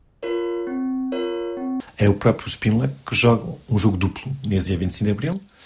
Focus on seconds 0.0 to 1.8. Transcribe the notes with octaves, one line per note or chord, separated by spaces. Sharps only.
F4 A#4 C#5
C4
F4 A#4 C#5
C4